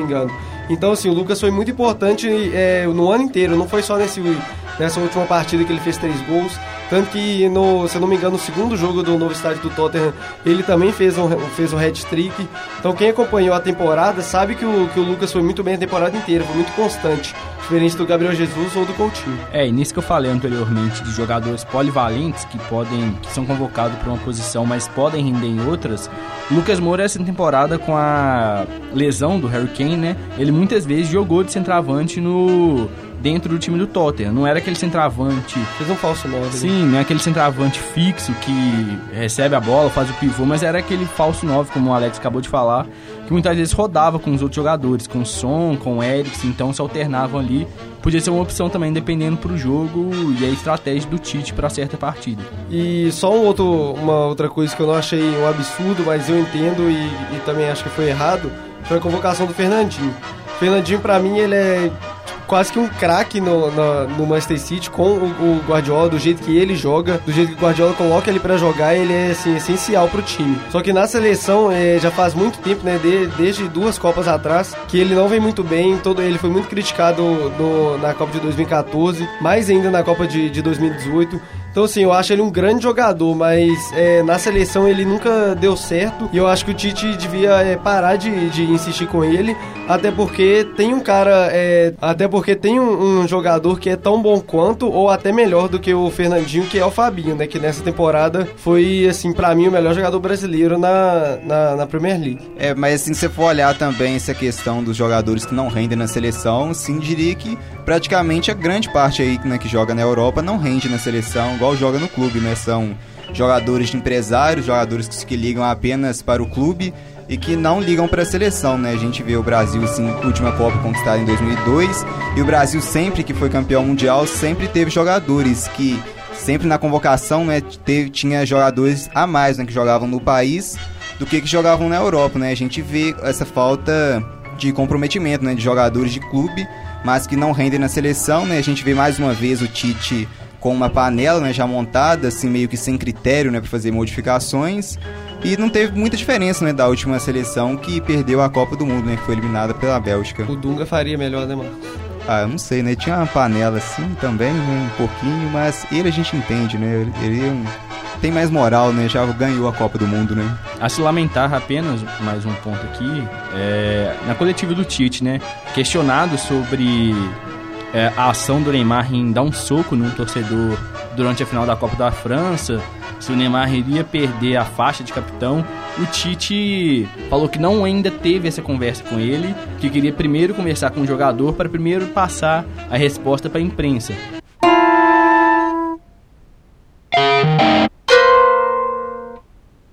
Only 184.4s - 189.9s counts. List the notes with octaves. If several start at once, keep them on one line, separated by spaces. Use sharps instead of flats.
E4 F4 A5
G#4 F5
D#3
A3 D#4 A4 D#5 E5 G5
A#3 B4 C5 C6